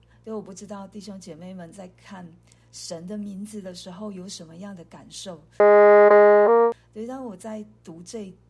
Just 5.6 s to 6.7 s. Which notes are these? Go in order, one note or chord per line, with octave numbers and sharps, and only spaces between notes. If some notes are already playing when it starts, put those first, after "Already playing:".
Already playing: G#3
G#3
A#3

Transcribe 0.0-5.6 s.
对，我不知道弟兄姐妹们在看神的名字的时候有什么样的感受。